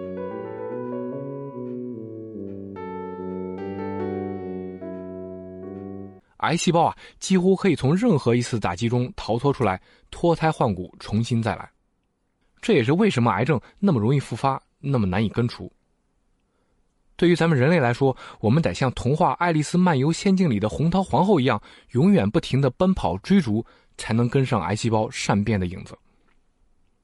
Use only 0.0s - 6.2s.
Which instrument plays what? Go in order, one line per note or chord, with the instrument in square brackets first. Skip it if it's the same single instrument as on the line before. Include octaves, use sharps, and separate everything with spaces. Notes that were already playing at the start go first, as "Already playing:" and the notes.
Already playing: [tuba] F#2 [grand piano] C#5
[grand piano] B4
[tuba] A2 [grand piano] G4
[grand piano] A4
B4
[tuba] B2 [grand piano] B4
[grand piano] C#5
[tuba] C#3 [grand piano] C#5
[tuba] B2
A2
G2
[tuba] F#2 [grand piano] A4
[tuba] F#2
[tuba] G2 [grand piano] G4
[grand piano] A4
F#4
[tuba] F#2
[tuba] F#2 [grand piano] E4
[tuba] G2 [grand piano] F#4